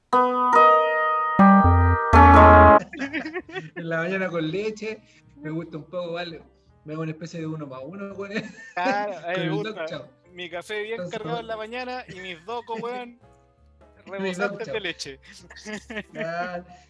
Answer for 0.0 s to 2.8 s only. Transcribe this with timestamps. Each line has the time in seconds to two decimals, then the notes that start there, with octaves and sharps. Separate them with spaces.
0.13 B3
0.53 A#4 D#5
1.39 G3 G4
1.64 F2
2.13 E2 A3 C#4
2.34 A2 G#3